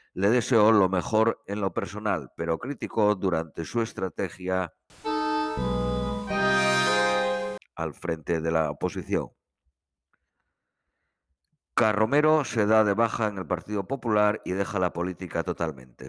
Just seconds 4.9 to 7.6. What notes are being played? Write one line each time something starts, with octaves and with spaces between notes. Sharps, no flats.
D#4 A4
B1 G#3 B4
C3 G3 D#4 F4 D#5 G5
G#4 C5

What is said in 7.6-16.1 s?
al frente de la oposición. Carromero se da de baja en el Partido Popular y deja la política totalmente.